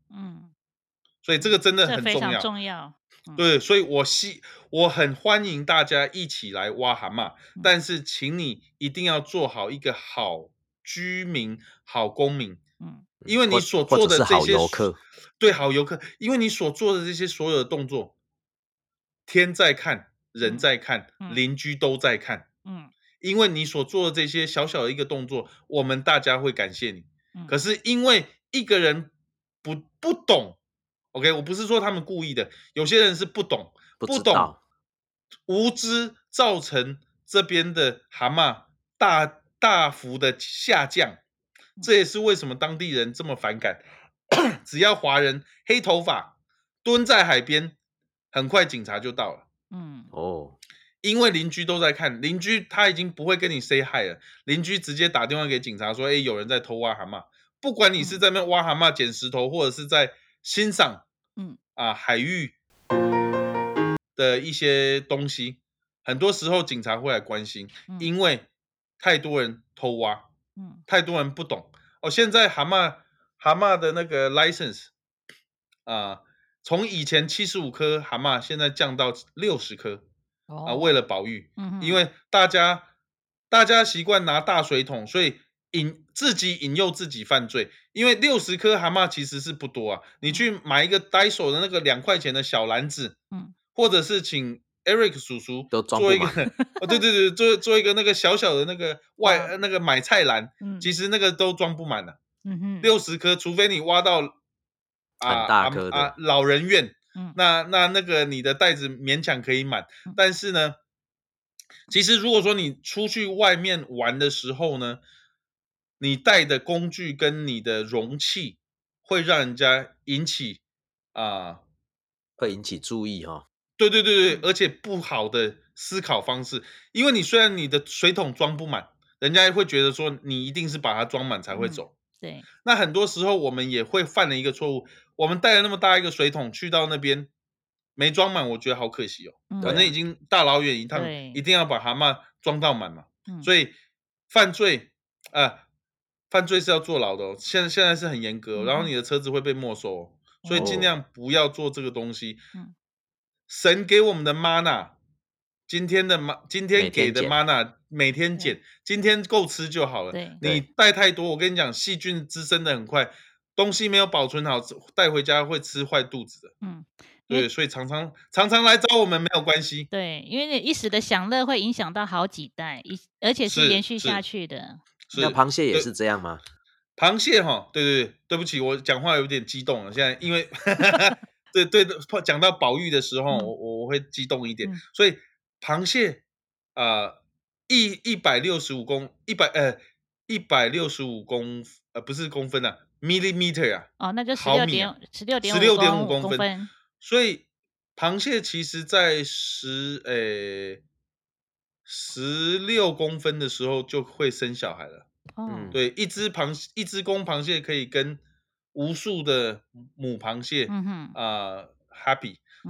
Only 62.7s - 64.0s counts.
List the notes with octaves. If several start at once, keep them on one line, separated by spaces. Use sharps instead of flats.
A#2 F3 C5
A#4
C5
A#4
D#3 G#4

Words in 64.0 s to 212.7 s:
的一些东西，很多时候警察会来关心，嗯因为太多人偷挖，嗯太多人不懂。哦，现在蛤蟆 蛤蟆的那个 license 啊，从以前七十五颗蛤蟆，现在降到六十颗啊，哦，为了保育。嗯哼。因为大家大家习惯拿大水桶，所以引自己引诱自己犯罪。因为六十颗蛤蟆其实是不多啊，你去买一个 Daiso 的那个两块钱的小篮子，嗯，或者是请 Eric 叔叔做一个 哦，对对对，做做一个那个小小的那个 外、那个买菜篮，嗯。其实那个都装不满的、嗯哼。六十颗，除非你挖到啊啊老人院，嗯。那那那个你的袋子勉强可以满嗯，但是呢，其实如果说你出去外面玩的时候呢，你带的工具跟你的容器会让人家引起啊、会引起注意哈。对对对对，而且不好的思考方式，因为你虽然你的水桶装不满，人家会觉得说你一定是把它装满才会嗯走。对，那很多时候我们也会犯了一个错误，我们带了那么大一个水桶去到那边没装满，我觉得好可惜哦。嗯反正已经大老远一趟，一定要把蛤蟆装到满嘛。嗯所以犯罪啊、呃犯罪是要坐牢的哦。现在现在是很严格哦、然后你的车子会被没收、哦，所以尽哦量不要做这个东西。嗯 神给我们的 mana 今天的妈，今天给的 mana 每天减，今天够吃就好了。你带太多，我跟你讲，细菌滋生的很快，东西没有保存好，带回家会吃坏肚子的。嗯，对，所以常常常常来找我们没有关系。对，因为你一时的享乐会影响到好几代，一而且是是延续下去的。是那螃蟹也是这样吗？螃蟹哈，对对对，对不起，我讲话有点激动了。现在因为对对的，讲到保育的时候，嗯我我我会激动一点。嗯所以螃蟹啊，一一百六十五公一百呃 一百六十五公呃不是公分啊，millimeter 啊，哦，那就十毫米啊 六点十六点16.5公公分。分。所以螃蟹其实在十呃十六公分的时候就会生小孩了。哦。嗯，对，一只螃蟹，一只公螃蟹可以跟无数的 母螃蟹嗯哼，啊、happy，嗯。